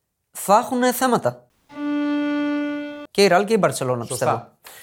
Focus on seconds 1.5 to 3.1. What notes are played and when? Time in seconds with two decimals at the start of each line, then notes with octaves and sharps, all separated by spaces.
1.74 D4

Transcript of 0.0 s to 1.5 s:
θα έχουν θέματα.